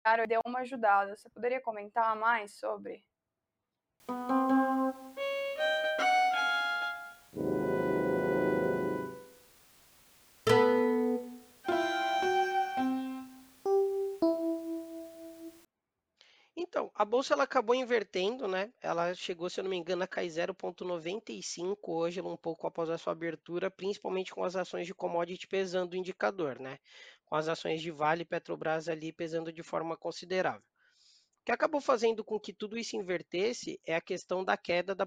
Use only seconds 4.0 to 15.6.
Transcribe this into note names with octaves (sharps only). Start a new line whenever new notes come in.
B3
C4
C4
C#5
D#5 G5
F#5
F5 G#5
D#2 G#2 C3 F3 F#3 B4
B3 A4
E4 F4 G5
F#4
C4
G4
E4